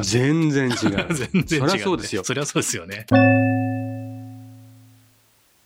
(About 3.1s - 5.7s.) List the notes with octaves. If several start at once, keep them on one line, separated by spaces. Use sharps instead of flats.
A2 C4 C#5 F#5 A6 E7